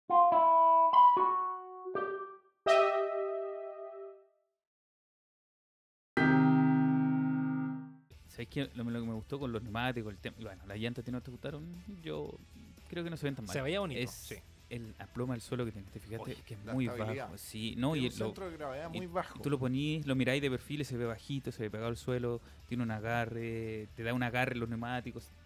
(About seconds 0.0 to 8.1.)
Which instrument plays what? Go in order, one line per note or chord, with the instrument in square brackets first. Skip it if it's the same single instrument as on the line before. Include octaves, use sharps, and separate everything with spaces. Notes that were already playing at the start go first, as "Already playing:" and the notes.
[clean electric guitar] F4
E4
B5
F#4
G4
[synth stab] G4 D#5 E5
[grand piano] C3 D#3 G6 B6